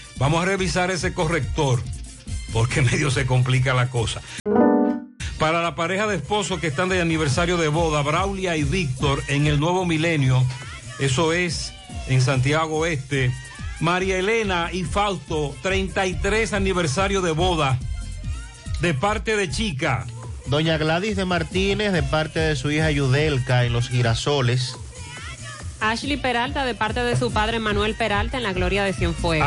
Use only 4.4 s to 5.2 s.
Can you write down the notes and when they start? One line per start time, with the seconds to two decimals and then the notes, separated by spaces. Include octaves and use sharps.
4.46 G#3
4.50 A#3
4.55 B3
4.60 D4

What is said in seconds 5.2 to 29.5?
Para la pareja de esposos que están de aniversario de boda, Braulia y Víctor, en el nuevo milenio, eso es en Santiago Este. María Elena y Fausto, 33 aniversario de boda, de parte de Chica. Doña Gladys de Martínez de parte de su hija Yudelka en Los Girasoles. Ashley Peralta de parte de su padre Manuel Peralta en la Gloria de Cienfuegos.